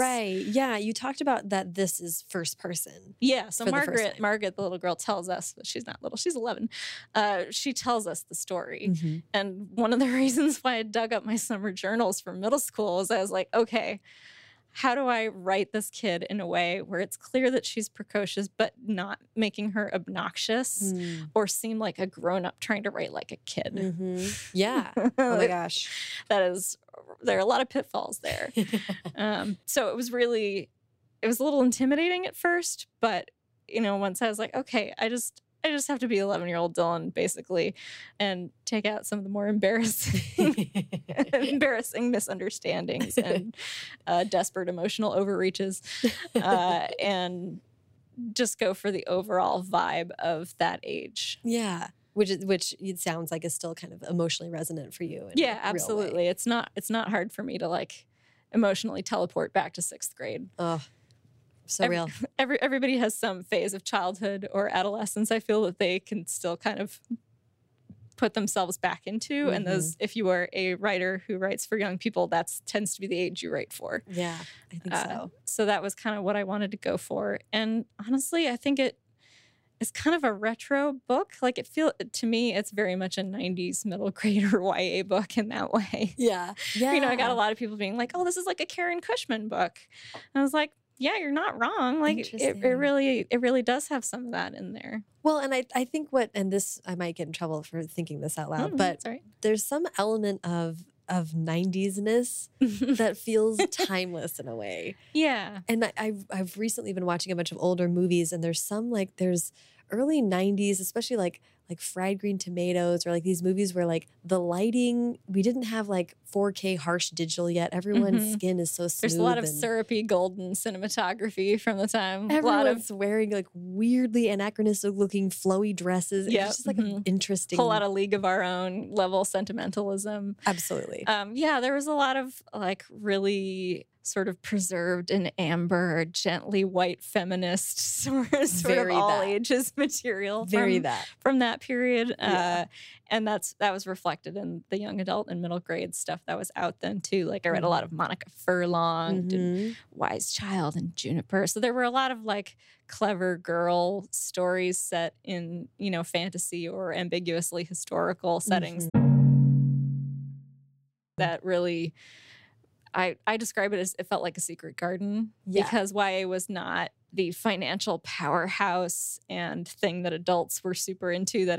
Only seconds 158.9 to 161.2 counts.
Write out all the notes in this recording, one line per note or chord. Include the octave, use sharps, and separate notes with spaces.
C#3 G3 A#3 C#4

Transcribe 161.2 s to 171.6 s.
that really. I, I describe it as it felt like a secret garden Yeah. because YA was not the financial powerhouse and thing that adults were super into that